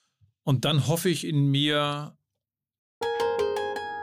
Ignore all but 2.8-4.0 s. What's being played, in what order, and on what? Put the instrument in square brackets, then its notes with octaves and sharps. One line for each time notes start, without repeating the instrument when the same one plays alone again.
[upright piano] A#4 [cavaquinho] G#5
[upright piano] A#4 [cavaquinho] C5
[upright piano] G#4 [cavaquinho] C5
[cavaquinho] G#5
G#5